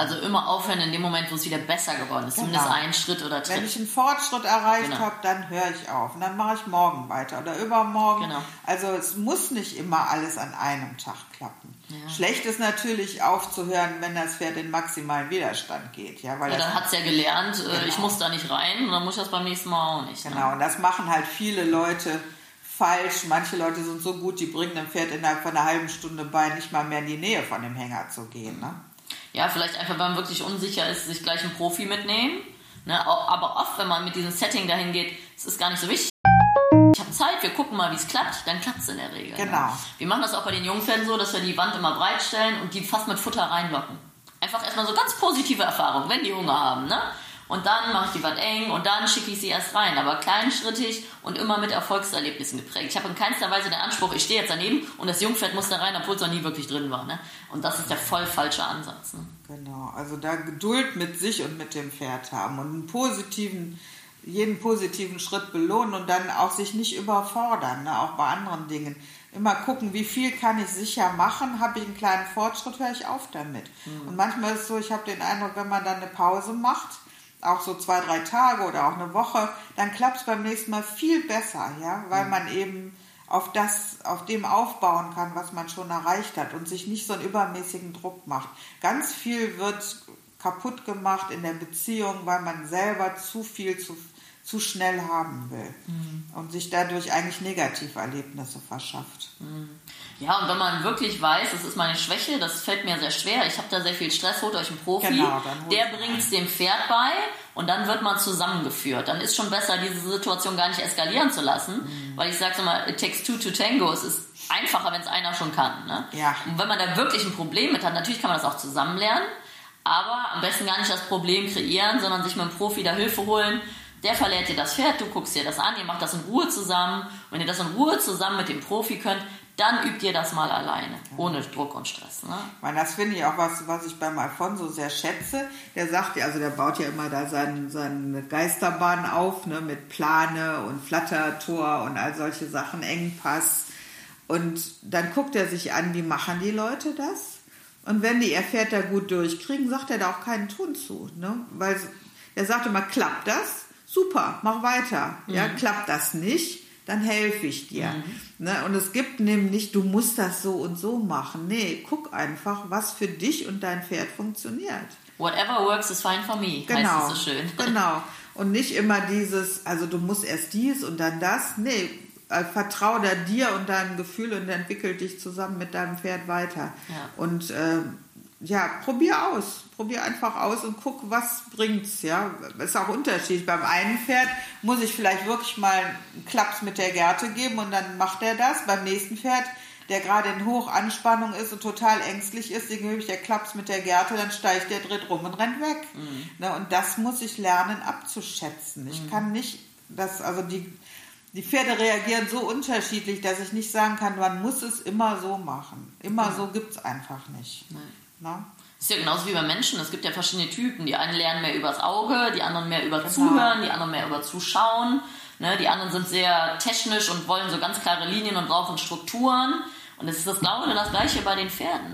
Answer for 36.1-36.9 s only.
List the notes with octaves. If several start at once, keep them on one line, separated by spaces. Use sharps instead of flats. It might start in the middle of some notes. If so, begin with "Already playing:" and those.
C2 A#2 F3 G5
G#5
C#5
A#2 F3 D#4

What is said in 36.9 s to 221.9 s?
ich habe Zeit, wir gucken mal, wie es klappt, dann klappt es in der Regel. Ne? Genau. Ne? Wir machen das auch bei den Jungpferden so, dass wir die Wand immer breit stellen und die fast mit Futter reinlocken. Einfach erstmal so ganz positive Erfahrungen, wenn die Hunger haben. Ne? Und dann mache ich die was eng und dann schicke ich sie erst rein. Aber kleinschrittig und immer mit Erfolgserlebnissen geprägt. Ich habe in keinster Weise den Anspruch, ich stehe jetzt daneben und das Jungpferd muss da rein, obwohl es noch nie wirklich drin war. Ne? Und das ist der voll falsche Ansatz. Ne? Genau, also da Geduld mit sich und mit dem Pferd haben und einen positiven, jeden positiven Schritt belohnen und dann auch sich nicht überfordern, ne? auch bei anderen Dingen immer gucken, wie viel kann ich sicher machen, habe ich einen kleinen Fortschritt, höre ich auf damit. Mhm. Und manchmal ist es so, ich habe den Eindruck, wenn man dann eine Pause macht, auch so zwei, drei Tage oder auch eine Woche, dann klappt es beim nächsten Mal viel besser, ja, weil mhm. man eben auf das, auf dem aufbauen kann, was man schon erreicht hat und sich nicht so einen übermäßigen Druck macht. Ganz viel wird kaputt gemacht in der Beziehung, weil man selber zu viel zu, zu schnell haben will mhm. und sich dadurch eigentlich Negativerlebnisse verschafft. Mhm. Ja, und wenn man wirklich weiß, das ist meine Schwäche, das fällt mir sehr schwer, ich habe da sehr viel Stress, holt euch einen Profi, genau, der bringt es dem Pferd bei und dann wird man zusammengeführt. Dann ist schon besser, diese Situation gar nicht eskalieren zu lassen, mhm. weil ich sage immer, it takes two to tango, es ist einfacher, wenn es einer schon kann. Ne? Ja. Und wenn man da wirklich ein Problem mit hat, natürlich kann man das auch zusammen lernen, aber am besten gar nicht das Problem kreieren, sondern sich mit einem Profi da Hilfe holen, der verleiht dir das Pferd, du guckst dir das an, ihr macht das in Ruhe zusammen. Und wenn ihr das in Ruhe zusammen mit dem Profi könnt, dann übt ihr das mal alleine, ohne Druck und Stress. Ne? Meine, das finde ich auch was, was ich beim Alfonso sehr schätze. Der sagt ja, also der baut ja immer da seine, seine Geisterbahn auf, ne, mit Plane und Flattertor und all solche Sachen, Engpass. Und dann guckt er sich an, wie machen die Leute das? Und wenn die Pferd da gut durchkriegen, sagt er da auch keinen Ton zu. Ne? Weil er sagt immer, klappt das? Super, mach weiter. Mhm. Ja, klappt das nicht? Dann helfe ich dir. Mhm. Ne? Und es gibt nämlich, du musst das so und so machen. Nee, guck einfach, was für dich und dein Pferd funktioniert. Whatever works is fine for me, genau, heißt es so schön. Genau. Und nicht immer dieses, also du musst erst dies und dann das. Nee, äh, vertraue da dir und deinem Gefühl und entwickel dich zusammen mit deinem Pferd weiter. Ja. Und äh, ja, probier aus. Probier einfach aus und guck, was bringt's, ja. Ist auch unterschiedlich. Beim einen Pferd muss ich vielleicht wirklich mal einen Klaps mit der Gerte geben und dann macht er das. Beim nächsten Pferd, der gerade in Hochanspannung ist und total ängstlich ist, den gebe ich der Klaps mit der Gerte, dann steigt der, dreht rum und rennt weg. Mhm. Ne, und das muss ich lernen abzuschätzen. Ich mhm. kann nicht, das, also die, die Pferde reagieren so unterschiedlich, dass ich nicht sagen kann, man muss es immer so machen. Immer mhm. so gibt es einfach nicht. Na? ist ja genauso wie bei Menschen. Es gibt ja verschiedene Typen. Die einen lernen mehr übers Auge, die anderen mehr über genau. Zuhören, die anderen mehr über Zuschauen. Ne? Die anderen sind sehr technisch und wollen so ganz klare Linien und brauchen Strukturen. Und es ist das Blaue das Gleiche bei den Pferden.